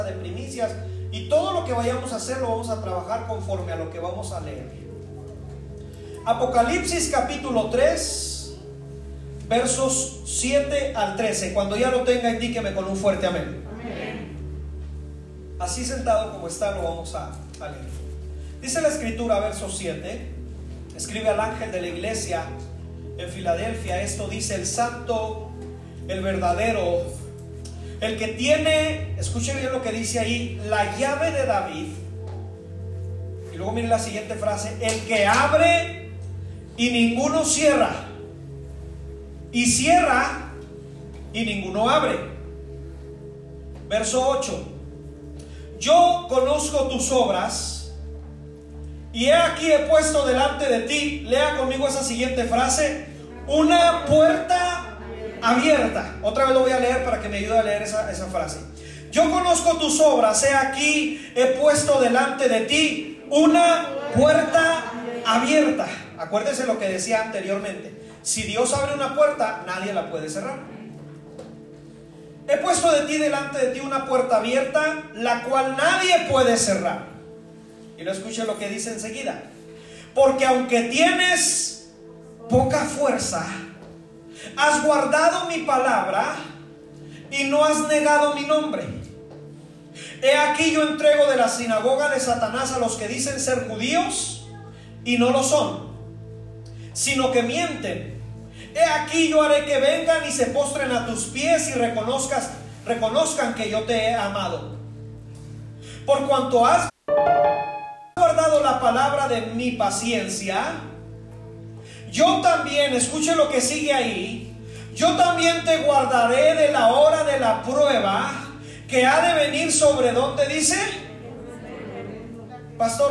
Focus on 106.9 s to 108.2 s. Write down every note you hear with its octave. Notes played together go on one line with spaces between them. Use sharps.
D5
G#5
F5
D5
G#5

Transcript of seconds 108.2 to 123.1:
guardado la palabra de mi paciencia, yo también, escuche lo que sigue ahí, yo también te guardaré de la hora de la prueba que ha de venir sobre donde dice. Pastor,